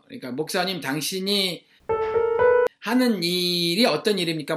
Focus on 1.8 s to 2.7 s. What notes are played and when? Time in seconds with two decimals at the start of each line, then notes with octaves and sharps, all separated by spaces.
1.89 A4
2.14 A#4
2.39 B4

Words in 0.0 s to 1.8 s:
그러니까 목사님 당신이